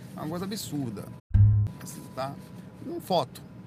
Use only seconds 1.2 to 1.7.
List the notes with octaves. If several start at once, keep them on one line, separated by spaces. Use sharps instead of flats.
G#2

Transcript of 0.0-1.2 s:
É uma coisa absurda,